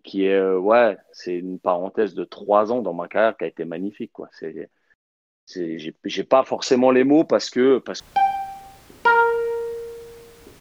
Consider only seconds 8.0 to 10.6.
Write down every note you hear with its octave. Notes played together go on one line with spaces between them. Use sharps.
G5
A#4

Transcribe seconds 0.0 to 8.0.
qui est ouais, c'est une parenthèse de trois ans dans ma carrière qui a été magnifique quoi. C'est j'ai pas forcément les mots parce que parce